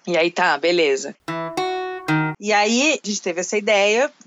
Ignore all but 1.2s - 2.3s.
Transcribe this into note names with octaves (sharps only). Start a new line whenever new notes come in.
E3
F#4
D#3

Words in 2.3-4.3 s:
E aí a gente teve essa ideia,